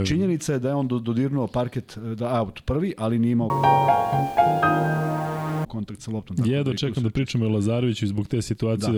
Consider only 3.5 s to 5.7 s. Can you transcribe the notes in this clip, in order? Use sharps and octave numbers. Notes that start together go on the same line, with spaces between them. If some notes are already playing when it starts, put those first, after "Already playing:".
Already playing: C#3 A#5 C#6
G5 A#5
F5 G#5
C#3 G5
F5 G#5
D#3
D#3 D#6 G6